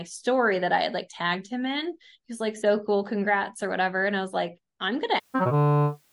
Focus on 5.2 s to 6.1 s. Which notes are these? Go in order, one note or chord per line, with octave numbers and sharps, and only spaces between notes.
C4
F#3
B2
D3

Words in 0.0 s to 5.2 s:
story that I had like tagged him in. He was like, "So cool, congrats" or whatever, and I was like, I'm going to